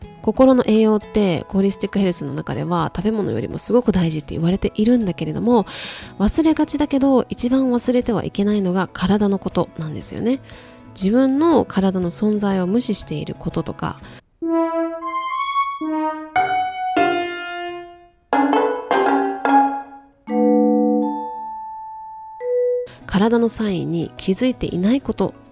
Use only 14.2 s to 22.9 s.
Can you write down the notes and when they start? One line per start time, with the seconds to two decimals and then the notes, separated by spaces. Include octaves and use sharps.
14.42 E4
15.01 C6
15.30 C#6
15.81 D#4
16.36 F#5
16.97 F4
18.33 C#4 D4
18.53 A4 B4
18.91 F3 C4 G4
19.06 C#4 G4
19.45 C#4 G#5
20.27 A3 D4 B4 F#5
21.02 A5
22.40 B4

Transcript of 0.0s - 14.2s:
心の栄養ってコーリスティックヘルスの中では食べ物よりもすごく大事って言われているんだけれども忘れがちだけど一番忘れてはいけないのが体のことなんですよね。自分の体の存在を無視していることとか